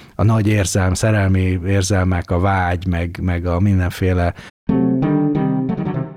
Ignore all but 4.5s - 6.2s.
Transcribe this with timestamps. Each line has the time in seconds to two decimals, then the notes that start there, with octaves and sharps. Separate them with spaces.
4.69 C3 F#3 A3
5.02 D3 D#3 G3
5.35 C3 D#3 G3
5.69 F#3 A3
5.77 D#3 G3
5.85 D3 F#3
5.94 C3 D#3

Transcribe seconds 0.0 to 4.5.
a nagy érzelm, szerelmi érzelmek, a vágy, meg, meg a mindenféle